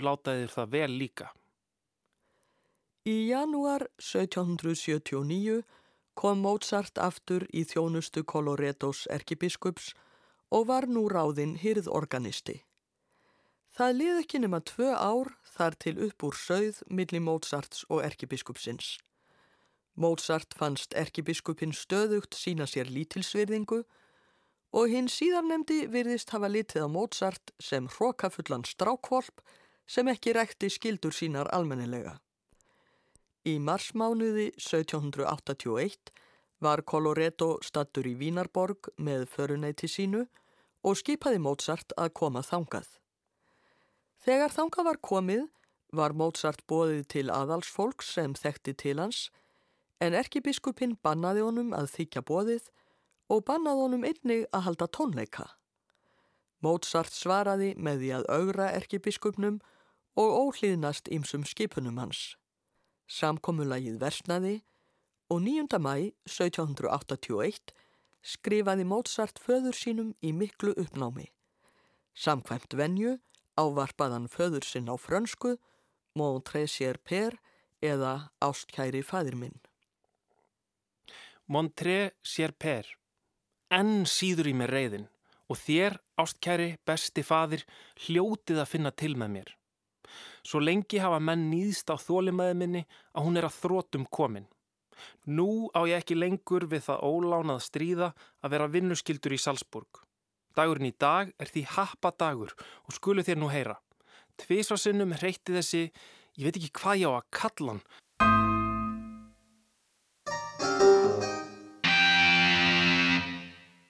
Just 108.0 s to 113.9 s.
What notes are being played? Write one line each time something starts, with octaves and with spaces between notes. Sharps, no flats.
G#1 A3 E4 C5 E5 C6 D#6 G6
D5 A#5
C#4 D4 G4 A4 F5
G3 C4 G4 A#4 D5
G#2
D#4 G5
F2 G5